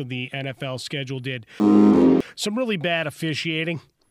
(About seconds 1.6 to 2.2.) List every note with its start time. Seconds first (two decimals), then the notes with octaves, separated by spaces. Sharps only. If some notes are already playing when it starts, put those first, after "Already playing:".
Already playing: G#2 C4 C#4 D#4 F4 G4 A#4
1.92 F2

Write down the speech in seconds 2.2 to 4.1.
Some really bad officiating